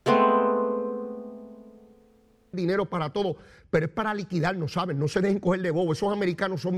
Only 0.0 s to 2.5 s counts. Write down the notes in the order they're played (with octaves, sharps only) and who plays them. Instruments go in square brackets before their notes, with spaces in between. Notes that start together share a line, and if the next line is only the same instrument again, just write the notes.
[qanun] G#3 A3 B3 C4